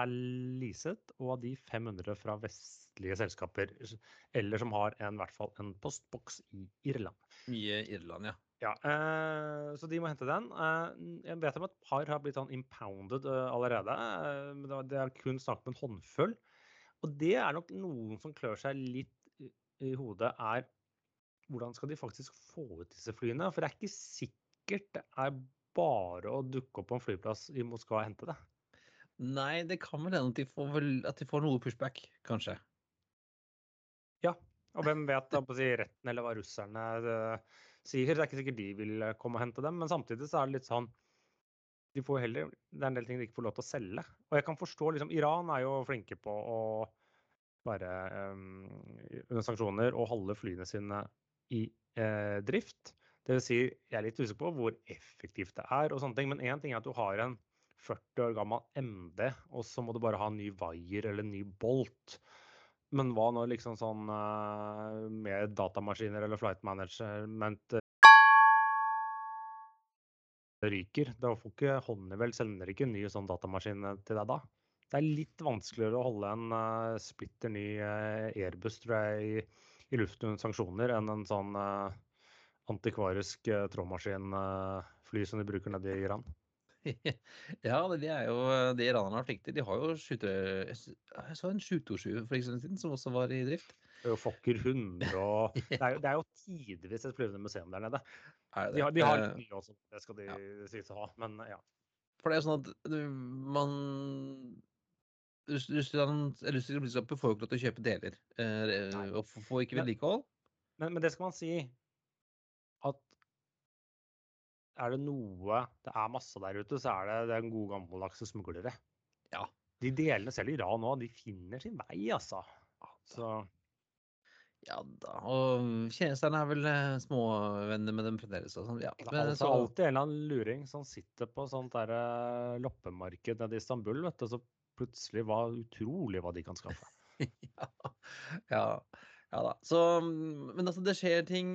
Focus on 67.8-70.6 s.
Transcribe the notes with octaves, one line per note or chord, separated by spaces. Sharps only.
A5 C#6 G#6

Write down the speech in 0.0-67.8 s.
er leaset, og av de 500 fra vestlige selskaper. Eller som har en, i hvert fall en postboks i Irland. Mye Irland, ja. Ja, eh, Så de må hente den. Eh, jeg vet om et par har blitt sånn impounded eh, allerede. men det er kun snakk om en håndfull. Og det er nok noen som klør seg litt i hodet, er hvordan skal de faktisk få ut disse flyene? For det er ikke sikkert det er bare å dukke opp på en flyplass i Moskva og hente det. Nei, det kan vel hende at, at, de får noe pushback, kanskje. Ja, og hvem vet da, på å si, retten eller hva russerne uh, sier. Det er ikke sikkert de vil eh, komme og hente dem, men samtidig så er det litt sånn de får heller, Det er en del ting de ikke får lov til å selge. Og jeg kan forstå liksom, Iran er jo flinke på å være um, under sanksjoner og holde flyene sine i eh, drift. Det vil si, jeg er litt usikker på hvor effektivt det er, og sånne ting, men én ting er at du har en 40 år gammel MD, og så må du bare ha en ny vaier eller en ny bolt. Men hva når liksom sånn uh, med datamaskiner eller flight management